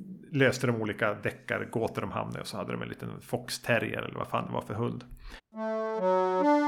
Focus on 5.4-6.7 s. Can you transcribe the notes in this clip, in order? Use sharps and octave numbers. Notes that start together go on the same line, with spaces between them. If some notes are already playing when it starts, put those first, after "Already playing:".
A3
F#3
D4